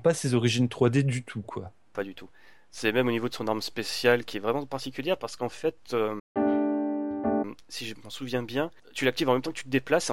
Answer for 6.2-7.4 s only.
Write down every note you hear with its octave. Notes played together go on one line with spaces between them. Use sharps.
A3 D4 G4
A3 D4 G4